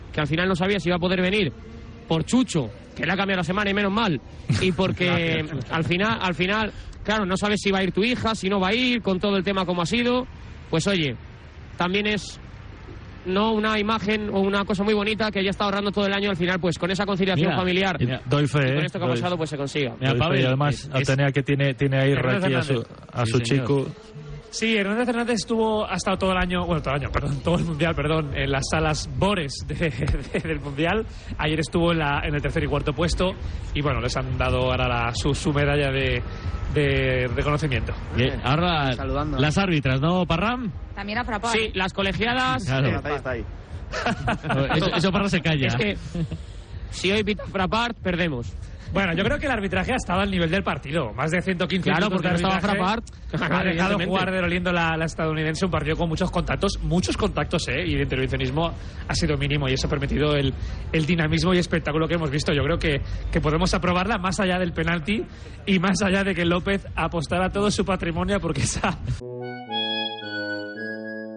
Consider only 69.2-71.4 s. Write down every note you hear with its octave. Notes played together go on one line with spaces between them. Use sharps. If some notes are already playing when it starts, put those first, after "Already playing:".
Already playing: B2
F#5
A2 G#5
G#2 F#6
A2 G#6
G#6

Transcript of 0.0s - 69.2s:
Que al final no sabía si iba a poder venir por Chucho, que le ha cambiado la semana y menos mal, y porque al final, al final, claro, no sabes si va a ir tu hija, si no va a ir, con todo el tema como ha sido. Pues oye, también es no una imagen o una cosa muy bonita que ella está ahorrando todo el año al final pues con esa conciliación Mira, familiar mira, Doy fe, y con ¿eh? esto que ha pasado pues se consiga Mira, y además es- Atenea que tiene, tiene ahí aquí a su, Hernández. a Sí, su chico Sí, Hernández Hernández estuvo hasta todo el año, bueno, todo el año, perdón, todo el mundial, perdón, en las salas Bores de- de- del mundial. Ayer estuvo en, la, en el tercer y cuarto puesto y bueno, les han dado ahora la- su, su medalla de, de reconocimiento. Bien, ahora las árbitras, ¿no, Parram? También a Frappart. Sí, las colegiadas. Claro. eh, Está ahí, está ahí. Eso, eso Parra se calla. Es que si hoy pita Frappart, perdemos. Bueno, yo creo que el arbitraje ha estado al nivel del partido. Más de 115 Claro, minutos porque de estaba. Frappart. Ha dejado jugar de oliendo la, la estadounidense un partido con muchos contactos, muchos contactos, ¿eh? Y el intervencionismo ha sido mínimo y eso ha permitido el, el dinamismo y espectáculo que hemos visto. Yo creo que, que podemos aprobarla más allá del penalti y más allá de que López apostara todo su patrimonio porque, esa,